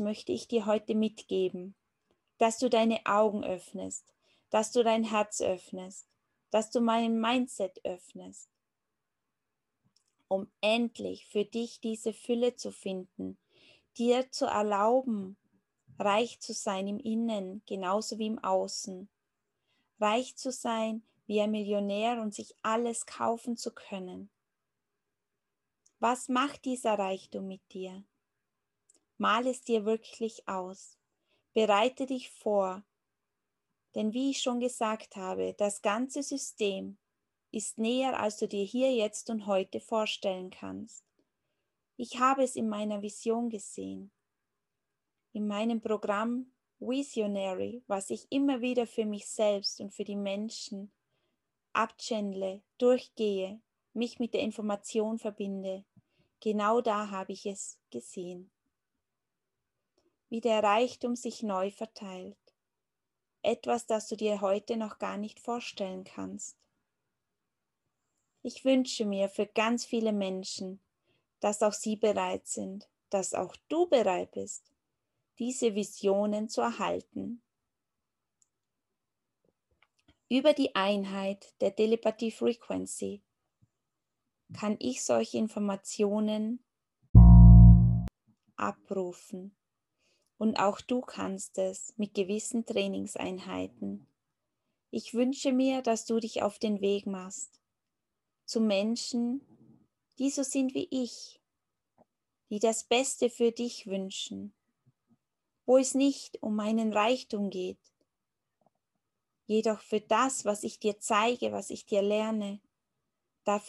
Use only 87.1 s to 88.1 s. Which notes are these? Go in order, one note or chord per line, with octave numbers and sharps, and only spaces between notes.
A#1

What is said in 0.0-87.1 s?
möchte ich dir heute mitgeben, dass du deine Augen öffnest, dass du dein Herz öffnest, dass du mein Mindset öffnest um endlich für dich diese Fülle zu finden, dir zu erlauben, reich zu sein im Innen genauso wie im Außen, reich zu sein wie ein Millionär und sich alles kaufen zu können. Was macht dieser Reichtum mit dir? Mal es dir wirklich aus. Bereite dich vor. Denn wie ich schon gesagt habe, das ganze System ist näher, als du dir hier jetzt und heute vorstellen kannst. Ich habe es in meiner Vision gesehen, in meinem Programm Visionary, was ich immer wieder für mich selbst und für die Menschen abchannele, durchgehe, mich mit der Information verbinde. Genau da habe ich es gesehen. Wie der Reichtum sich neu verteilt. Etwas, das du dir heute noch gar nicht vorstellen kannst. Ich wünsche mir für ganz viele Menschen, dass auch sie bereit sind, dass auch du bereit bist, diese Visionen zu erhalten. Über die Einheit der Telepathie Frequency kann ich solche Informationen